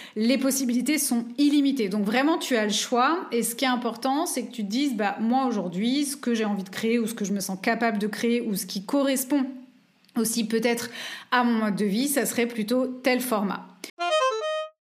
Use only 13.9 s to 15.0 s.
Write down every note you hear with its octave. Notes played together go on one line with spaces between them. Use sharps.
F4
D#5
C5
A4
D#5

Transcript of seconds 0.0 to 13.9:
les possibilités sont illimitées. Donc vraiment, tu as le choix. Et ce qui est important, c'est que tu te dises, bah, moi aujourd'hui, ce que j'ai envie de créer ou ce que je me sens capable de créer ou ce qui correspond aussi peut-être à mon mode de vie, ça serait plutôt tel format.